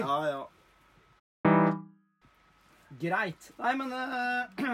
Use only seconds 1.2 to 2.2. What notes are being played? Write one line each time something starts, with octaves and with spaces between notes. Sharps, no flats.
E3 G3 D#4